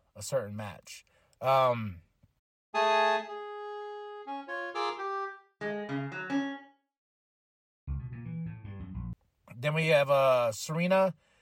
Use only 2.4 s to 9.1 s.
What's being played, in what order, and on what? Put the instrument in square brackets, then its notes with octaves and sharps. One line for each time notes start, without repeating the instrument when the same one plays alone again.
[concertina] A3 G#4 G#5 A5 D#6
G#4
C#4
F4 C#5
F4 G#4 A#4 D6 E6 F6
G4
[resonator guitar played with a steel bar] G#3
C#3
F#3
C#4
[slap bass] C#2
B2
A#2
E3
A2
G2
F#2
A#1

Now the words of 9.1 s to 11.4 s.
then we have uh, Serena